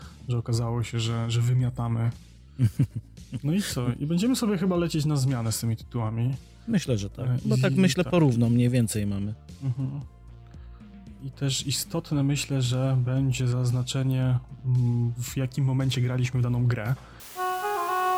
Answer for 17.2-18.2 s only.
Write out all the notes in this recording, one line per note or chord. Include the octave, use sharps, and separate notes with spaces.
F#4
G#4
F4
F#4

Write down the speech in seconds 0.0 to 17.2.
że okazało się, że, że wymiatamy. No i co? I będziemy sobie chyba lecieć na zmianę z tymi tytułami. Myślę, że tak. Bo tak myślę tak. porówno, mniej więcej mamy. Mhm. I też istotne myślę, że będzie zaznaczenie mm, w jakim momencie graliśmy w daną grę.